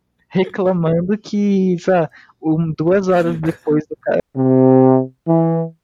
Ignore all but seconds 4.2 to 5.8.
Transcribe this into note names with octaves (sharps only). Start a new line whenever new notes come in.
C3
E3